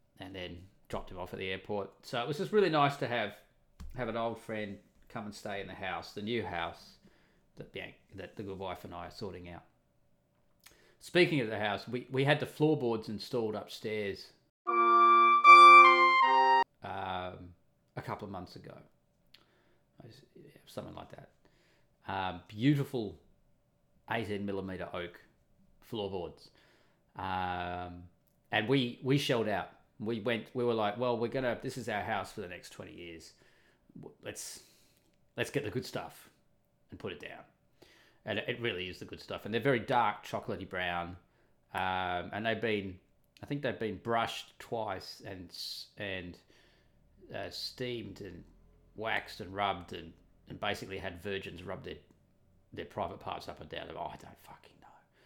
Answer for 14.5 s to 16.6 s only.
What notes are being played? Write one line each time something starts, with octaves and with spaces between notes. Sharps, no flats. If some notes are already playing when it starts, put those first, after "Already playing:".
A#3 F4 D6
C4 F4 D6
C6
C4 G4 A#5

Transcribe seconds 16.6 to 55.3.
um, a couple of months ago, something like that. Um, beautiful 18 millimeter oak floorboards, um, and we we shelled out. We went. We were like, well, we're gonna. This is our house for the next 20 years. Let's let's get the good stuff and put it down. And it really is the good stuff. And they're very dark, chocolatey brown, um, and they've been. I think they've been brushed twice and and uh, steamed and waxed and rubbed and, and basically had virgins rub their their private parts up and down. Oh, I don't fucking know.